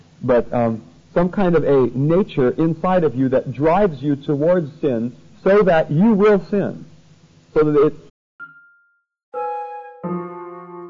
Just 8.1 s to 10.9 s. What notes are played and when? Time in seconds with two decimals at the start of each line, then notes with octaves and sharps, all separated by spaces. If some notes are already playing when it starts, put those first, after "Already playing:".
8.40 F6
9.34 B4 C5 G#5 E6
10.04 F3 F#4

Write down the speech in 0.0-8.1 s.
but um, some kind of a nature inside of you that drives you towards sin so that you will sin. So that it,